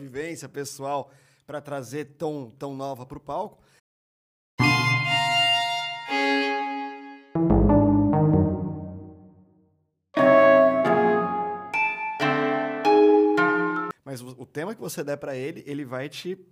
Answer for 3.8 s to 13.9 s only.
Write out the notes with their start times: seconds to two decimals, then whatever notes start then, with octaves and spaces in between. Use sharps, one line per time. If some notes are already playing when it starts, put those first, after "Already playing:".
4.60 B2 D3 F5 C6 D#7
5.06 F5 A#5
6.08 C#4 G#4
7.35 E3
7.50 A1 G#2
7.69 D4
8.13 D#3
8.33 F#2
10.17 F#2 C3 D#4 C#5 E5
10.85 F#2 A#2 F3 G#4
11.74 A5 D7
12.20 D3 A3 C4
12.85 D#4 G#4 G#5
13.37 F3
13.76 E6